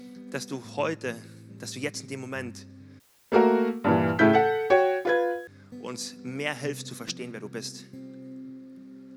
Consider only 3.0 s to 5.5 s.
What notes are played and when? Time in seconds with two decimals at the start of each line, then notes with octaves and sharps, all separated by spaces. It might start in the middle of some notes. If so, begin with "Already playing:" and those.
3.32 A3 A#3 F#4 A#4
3.84 G2 A#2 E3
4.19 A2 C#3 A3 E4 G6 B6
4.33 A4 F#5
4.70 F#4 C#5 G5
5.05 F4 B4 G#6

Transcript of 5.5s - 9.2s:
uns mehr hilfst zu verstehen, wer du bist.